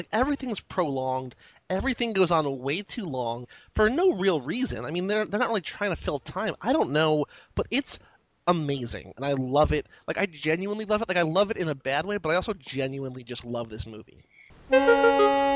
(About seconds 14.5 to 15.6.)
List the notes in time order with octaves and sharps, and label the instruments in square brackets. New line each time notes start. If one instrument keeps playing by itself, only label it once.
[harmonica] C#4 [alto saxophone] C5
[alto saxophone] A#4
A#4
G#4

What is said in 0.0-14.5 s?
like everything's prolonged. Everything goes on way too long for no real reason. I mean, they're, they're not really trying to fill time. I don't know, but it's amazing and I love it. Like I genuinely love it. Like I love it in a bad way, but I also genuinely just love this movie.